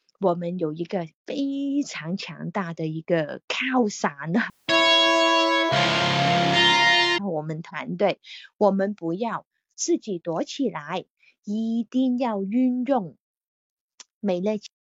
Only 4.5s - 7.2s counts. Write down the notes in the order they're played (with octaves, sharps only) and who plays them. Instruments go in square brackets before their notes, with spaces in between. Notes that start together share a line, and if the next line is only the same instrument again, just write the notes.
[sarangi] E4 [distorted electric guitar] C#5
[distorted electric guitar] C#2 F3 [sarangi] F5
[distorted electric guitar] F4 [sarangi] A#5